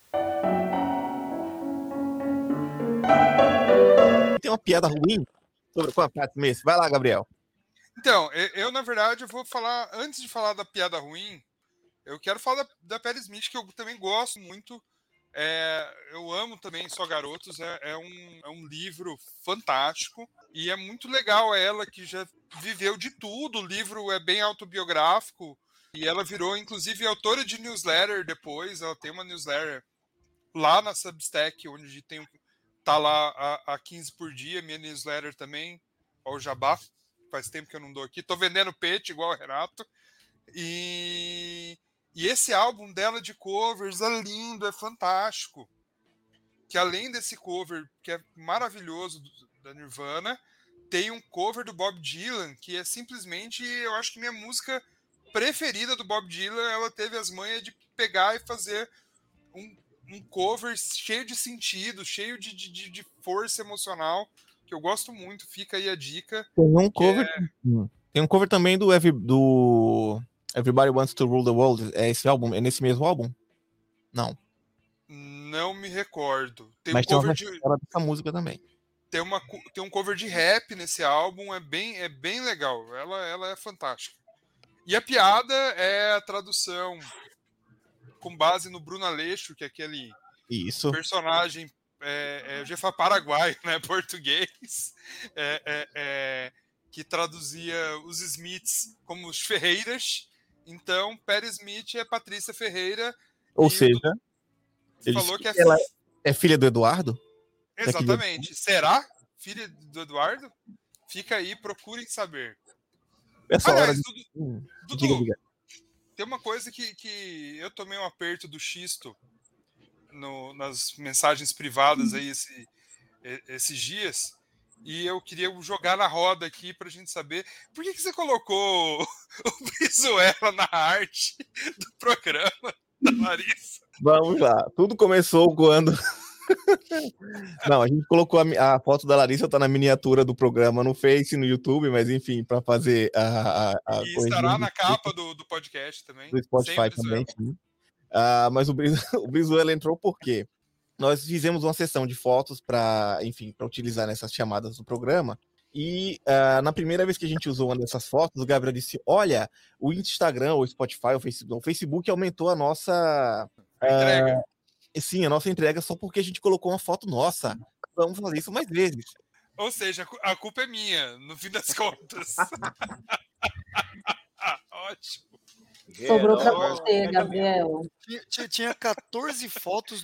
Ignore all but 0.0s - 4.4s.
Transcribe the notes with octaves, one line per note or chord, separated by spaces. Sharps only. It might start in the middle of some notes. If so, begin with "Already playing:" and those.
E4 D5 F#5
F#3 E5 G5
C#4 F#5 A#5
C#4
E4
C#4
C#4
C#4
D3
A#3
F#5
D3 E5 G5
D4 C#5 E5
G3 B4 D5
D5
A#3 C#5 E5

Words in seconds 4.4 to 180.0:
tem uma piada ruim sobre com a Patti Smith. Vai lá, Gabriel. Então, eu, na verdade, vou falar, antes de falar da piada ruim, eu quero falar da, da Perry Smith, que eu também gosto muito. É, eu amo também Só Garotos, é, é, um, é um livro fantástico e é muito legal ela que já viveu de tudo. O livro é bem autobiográfico e ela virou, inclusive, autora de newsletter depois. Ela tem uma newsletter lá na Substack, onde tem tá lá a, a 15 por dia, minha newsletter também, ao Jabá faz tempo que eu não dou aqui. Tô vendendo peixe igual o Renato. E, e esse álbum dela de covers é lindo, é fantástico. Que além desse cover que é maravilhoso da Nirvana, tem um cover do Bob Dylan que é simplesmente, eu acho que minha música preferida do Bob Dylan. Ela teve as manhas de pegar e fazer um, um cover cheio de sentido, cheio de, de, de força emocional que eu gosto muito, fica aí a dica. Tem um cover, é... tem um cover também do, Every, do Everybody Wants to Rule the World. É esse álbum? É nesse mesmo álbum? Não. Não me recordo. Tem Mas um cover tem uma de... dessa música também. Tem, uma, tem um cover de rap nesse álbum, é bem, é bem legal. Ela, ela é fantástica. E a piada é a tradução com base no Bruno Aleixo, que é aquele Isso. personagem é, é, eu já falo paraguaio, né? Português, é, é, é, que traduzia os Smiths como os Ferreiras. Então, Pérez Smith é Patrícia Ferreira. Ou seja, ele falou que é, ela é filha do Eduardo? Exatamente. Será filha do Eduardo? Fica aí, procurem saber. Essa Aliás, hora de... Dudu, Dudu diga. tem uma coisa que, que eu tomei um aperto do Xisto no, nas mensagens privadas aí esse, esses dias. E eu queria jogar na roda aqui para a gente saber por que, que você colocou o Brizuela na arte do programa da Larissa. Vamos lá. Tudo começou quando. Não, a gente colocou a, a, foto da Larissa, tá na miniatura do programa no Face, no YouTube, mas enfim, para fazer a. a, a e estará na capa do, do podcast também. Do Spotify também, sim. Uh, mas o, o Brizuela entrou porque nós fizemos uma sessão de fotos para, enfim, para utilizar nessas chamadas do programa. E uh, na primeira vez que a gente usou uma dessas fotos, o Gabriel disse: Olha, o Instagram, o Spotify, o Facebook, o Facebook aumentou a nossa. Entrega. Uh, sim, a nossa entrega só porque a gente colocou uma foto nossa. Vamos fazer isso mais vezes. Ou seja, a culpa é minha, no fim das contas. Ótimo. Sobrou para você, Gabriel. Tinha, tinha 14 fotos